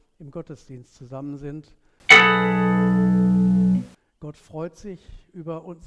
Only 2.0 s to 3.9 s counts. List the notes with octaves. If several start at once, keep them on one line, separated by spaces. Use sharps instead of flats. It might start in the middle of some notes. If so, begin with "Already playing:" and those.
B1 G#4 A4 B4 F#5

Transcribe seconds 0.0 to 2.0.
im Gottesdienst zusammen sind.